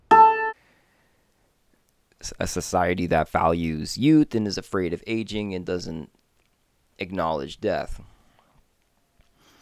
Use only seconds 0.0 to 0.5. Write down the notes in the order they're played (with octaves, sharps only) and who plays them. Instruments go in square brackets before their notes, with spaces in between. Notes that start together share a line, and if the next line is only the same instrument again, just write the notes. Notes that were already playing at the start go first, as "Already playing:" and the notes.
[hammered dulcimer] A4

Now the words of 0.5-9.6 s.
a society that values youth and is afraid of aging and doesn't acknowledge death.